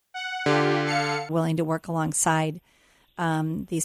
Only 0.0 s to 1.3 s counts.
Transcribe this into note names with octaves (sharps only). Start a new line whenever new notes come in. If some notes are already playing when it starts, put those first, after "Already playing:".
F#5
D3 F4 G4
A4 F5 C#7